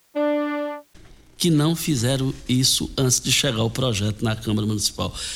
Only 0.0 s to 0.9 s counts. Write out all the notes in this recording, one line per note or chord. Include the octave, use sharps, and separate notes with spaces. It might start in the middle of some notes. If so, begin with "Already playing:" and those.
D4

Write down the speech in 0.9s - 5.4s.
que não fizeram isso antes de chegar o projeto na Câmara Municipal.